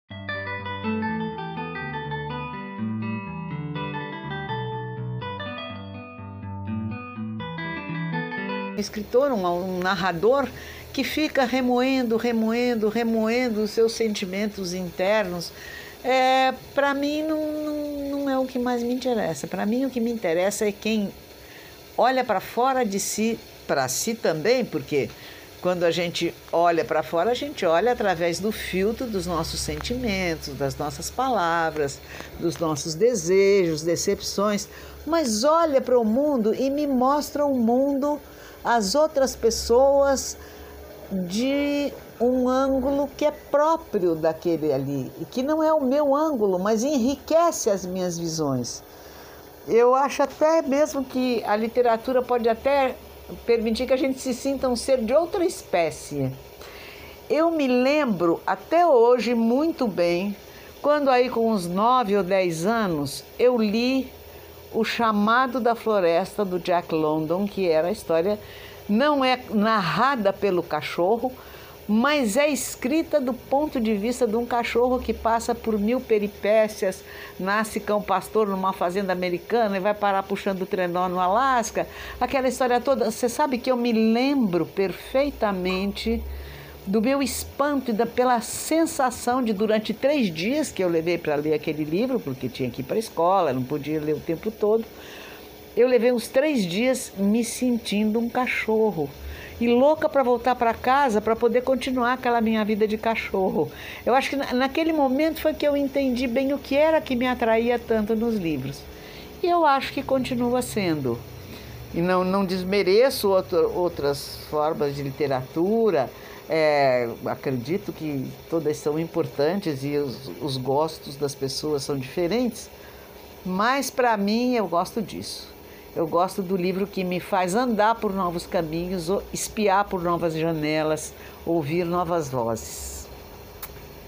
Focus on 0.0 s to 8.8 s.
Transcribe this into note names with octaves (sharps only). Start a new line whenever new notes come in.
G2 E5
D5
G3
B4
G2
B4
A3 A4
A4
E2
A4
E2
G4
B3 A4
G4
D2
A4
D2
A4
B3 B4
G3
A2
G3
E2
D3
G3 B4
A4
G3
E4
D2
G4
B1 A4
B1
B1
G2 B4
D5
B3
E5
G2
E5
B3
G2
G2
A2
B3
A2
E2 B4
E4
G3
D4
E3
E4
B3 A4
A4
G3
B4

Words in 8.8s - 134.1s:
escritor, um, um narrador que fica remoendo, remoendo, remoendo os seus sentimentos internos. É, para mim não, não, não é o que mais me interessa. Para mim o que me interessa é quem olha para fora de si, para si também, porque quando a gente olha para fora, a gente olha através do filtro dos nossos sentimentos, das nossas palavras, dos nossos desejos, decepções, mas olha para o mundo e me mostra o mundo, as outras pessoas, de um ângulo que é próprio daquele ali, e que não é o meu ângulo, mas enriquece as minhas visões. Eu acho até mesmo que a literatura pode até permitir que a gente se sinta um ser de outra espécie. Eu me lembro até hoje muito bem, quando aí com uns 9 ou 10 anos, eu li O Chamado da Floresta do Jack London, que era a história, não é narrada pelo cachorro, mas é escrita do ponto de vista de um cachorro que passa por mil peripécias, nasce cão pastor numa fazenda americana e vai parar puxando o trenó no Alasca, aquela história toda. Você sabe que eu me lembro perfeitamente do meu espanto e da, pela sensação de durante três dias que eu levei para ler aquele livro, porque tinha que ir para a escola, não podia ler o tempo todo, eu levei uns três dias me sentindo um cachorro e louca para voltar para casa para poder continuar aquela minha vida de cachorro. Eu acho que naquele momento foi que eu entendi bem o que era que me atraía tanto nos livros. E eu acho que continua sendo. E não, não desmereço outro, outras formas de literatura. É, acredito que todas são importantes e os, os gostos das pessoas são diferentes. Mas para mim eu gosto disso. Eu gosto do livro que me faz andar por novos caminhos, espiar por novas janelas, ouvir novas vozes.